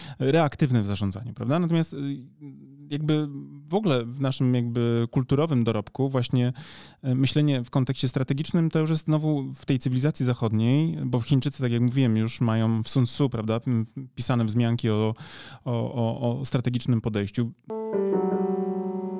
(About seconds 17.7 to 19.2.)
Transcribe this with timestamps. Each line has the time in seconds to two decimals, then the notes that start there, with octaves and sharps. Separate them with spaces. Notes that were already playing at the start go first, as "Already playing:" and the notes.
Already playing: A3
17.93 G3
18.12 F#3
18.31 G3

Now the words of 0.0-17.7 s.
reaktywne w zarządzaniu, prawda? Natomiast y, jakby w ogóle w naszym jakby kulturowym dorobku właśnie e, myślenie w kontekście strategicznym to już jest znowu w tej cywilizacji zachodniej, bo Chińczycy, tak jak mówiłem, już mają w Sun Tzu, prawda, pisane wzmianki o, o, o, strategicznym podejściu